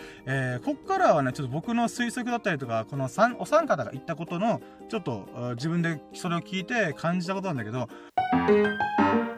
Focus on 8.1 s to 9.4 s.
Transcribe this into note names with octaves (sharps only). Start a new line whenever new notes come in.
F#5
F2
G#3
G6
G#5
G2
A#3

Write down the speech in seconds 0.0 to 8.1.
えー、こっからはね、ちょっと僕の推測だったりとか、このお三方が言ったことの、ちょっと自分でそれを聞いて感じたことなんだけど、